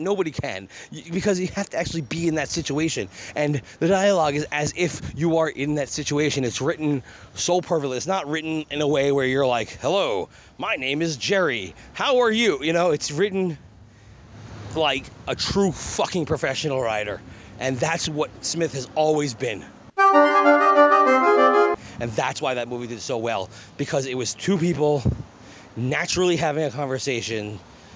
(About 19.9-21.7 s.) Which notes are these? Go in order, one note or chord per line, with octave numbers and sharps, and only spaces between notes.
G4 G5
D4 A#5
C6
G4
G#5
D4 F5
G4 D#5
D4 D5
G4 D#5
C4 C5
F4 G#4
C4 D5
F4 G#4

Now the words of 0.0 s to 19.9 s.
Nobody can because you have to actually be in that situation. And the dialogue is as if you are in that situation. It's written so perfectly. It's not written in a way where you're like, "Hello, my name is Jerry. How are you?" You know, it's written like a true fucking professional writer. And that's what Smith has always been.